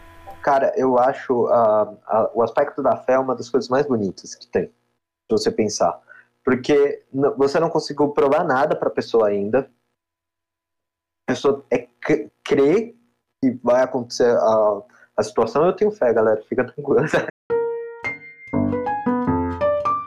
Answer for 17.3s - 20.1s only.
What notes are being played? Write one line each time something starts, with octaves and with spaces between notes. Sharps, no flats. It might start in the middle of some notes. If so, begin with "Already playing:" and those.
A#4
C7
G1
B4
G#5
B3
F2
D5
D6